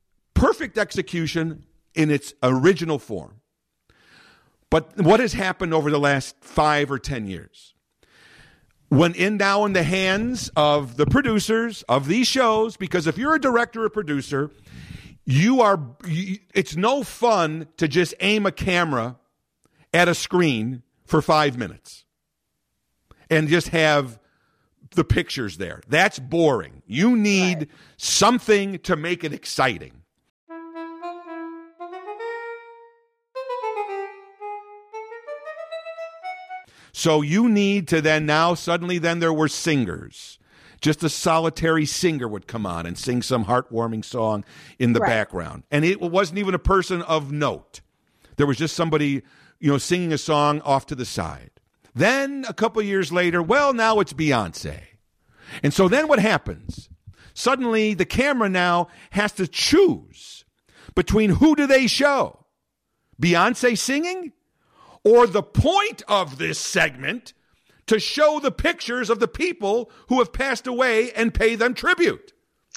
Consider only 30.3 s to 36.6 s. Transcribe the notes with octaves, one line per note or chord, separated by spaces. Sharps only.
E4
E4
F4
E4
F4
F#4
G#4
A#4
C5
B4
A4
G#4
G4
G#4
A4
A#4
D5
D#5
E5
E5
E5
E5
F#5
F#5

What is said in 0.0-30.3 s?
perfect execution in its original form. But what has happened over the last five or ten years? When in now in the hands of the producers of these shows, because if you're a director or producer, you are, you, it's no fun to just aim a camera at a screen for five minutes and just have the pictures there. That's boring. You need Right. something to make it exciting.